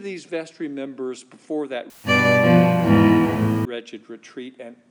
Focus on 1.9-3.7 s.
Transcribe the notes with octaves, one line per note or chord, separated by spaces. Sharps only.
G2 B2 D5
B2 F3
E2 G#2
A2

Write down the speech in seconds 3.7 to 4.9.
wretched retreat and